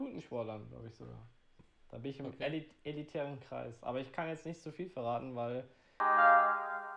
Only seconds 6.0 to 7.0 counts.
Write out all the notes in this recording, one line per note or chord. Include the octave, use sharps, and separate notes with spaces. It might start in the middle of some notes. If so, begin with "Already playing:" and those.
Already playing: G#3 D#4 G4
F5